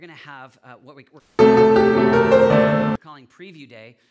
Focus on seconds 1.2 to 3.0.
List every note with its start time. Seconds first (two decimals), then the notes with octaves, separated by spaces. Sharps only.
1.39 C3 F#3 A3 A4
1.57 A4
1.76 G4
1.94 C3 F#3 A3
2.13 A#4
2.31 C5
2.50 D3 A3 D5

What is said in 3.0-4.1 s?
calling Preview Day